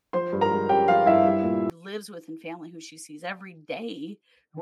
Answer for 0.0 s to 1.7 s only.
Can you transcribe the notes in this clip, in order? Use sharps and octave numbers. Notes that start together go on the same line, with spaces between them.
F3 C5 C6
G2
A#4 A#5
G#3
C#4 G4 G5
F3 F4 F5
G2 E4 E5
G3
A#2